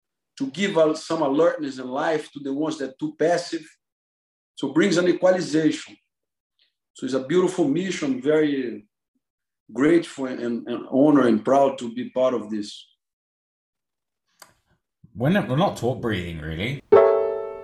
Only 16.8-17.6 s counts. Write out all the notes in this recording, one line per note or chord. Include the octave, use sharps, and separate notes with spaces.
G4 A4 A#4 C#5 E5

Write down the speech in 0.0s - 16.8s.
to give some alertness in life to the ones that are too passive. So brings an equalization. So it's a beautiful mission, very grateful and, and honored and proud to be part of this. We're not, we're not taught breathing really.